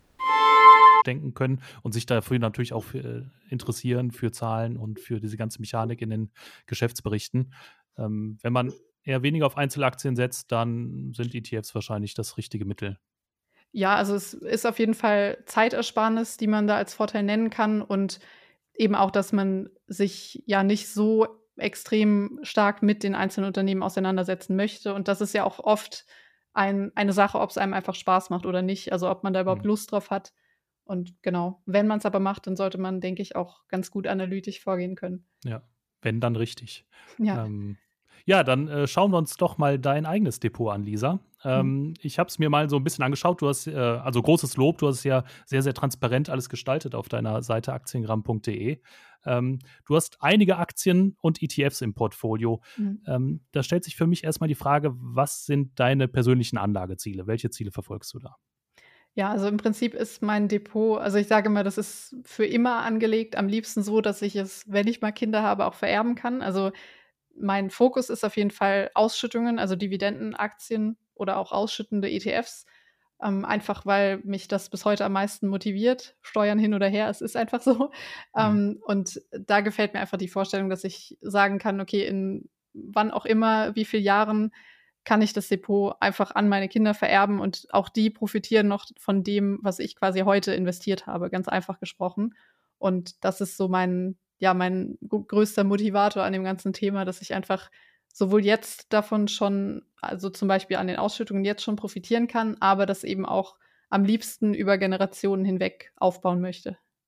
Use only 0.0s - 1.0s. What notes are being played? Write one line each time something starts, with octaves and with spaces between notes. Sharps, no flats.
A4 C6